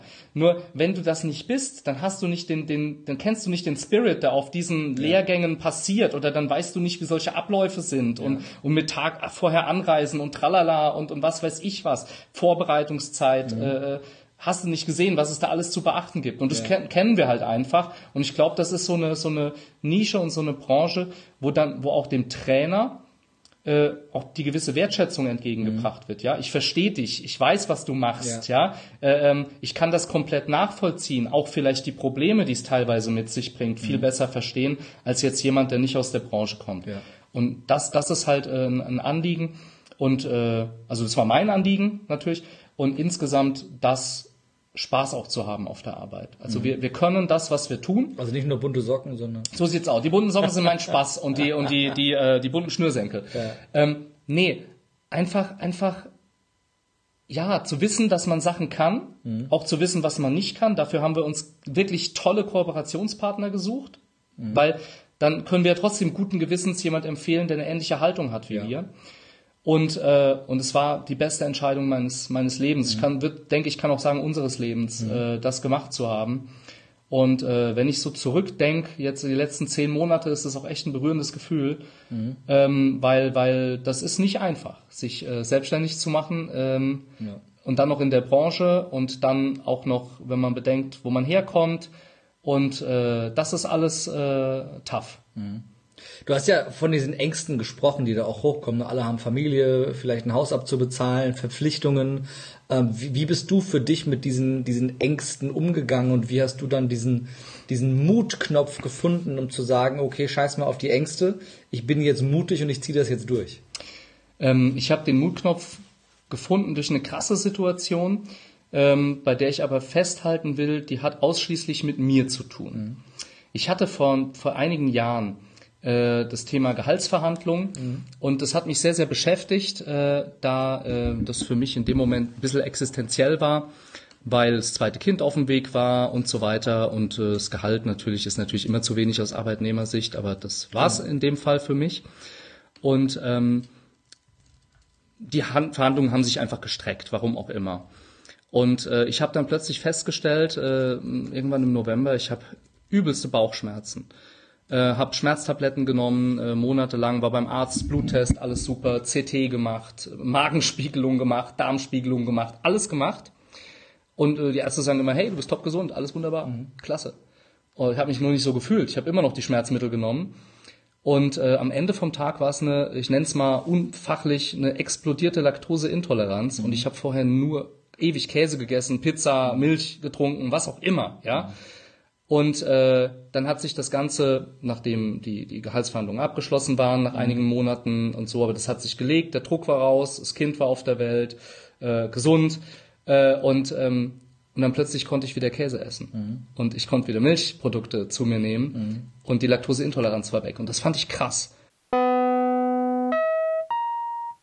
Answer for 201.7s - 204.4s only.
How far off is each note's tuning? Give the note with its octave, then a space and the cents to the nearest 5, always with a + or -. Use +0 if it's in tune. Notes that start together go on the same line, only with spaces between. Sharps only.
B3 +25
E5 -45
A#5 +10